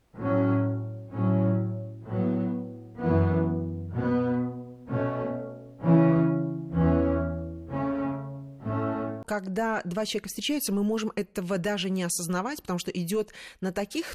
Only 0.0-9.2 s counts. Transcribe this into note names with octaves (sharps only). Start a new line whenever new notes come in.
A2 F#3 C#4
A2 F#3 C#4
A2 F#3 B3
F#2 E3 B3
B2 B3
B2 A3 C#4
C#3 E3 C#4
E2 E3 C#4
C#3 A3 C#4
A2 A3 C#4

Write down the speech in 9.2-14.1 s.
Когда два человека встречаются, мы можем этого даже не осознавать, потому что идет на таких